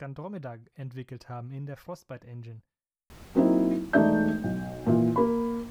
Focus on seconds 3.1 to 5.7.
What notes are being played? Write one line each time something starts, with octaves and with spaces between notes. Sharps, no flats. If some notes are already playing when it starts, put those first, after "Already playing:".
F#3 A#3 C4 D#4 E4
E1 A3 D#4 D5 E5 G6
B1
A#2 E3 F4
A#3 B5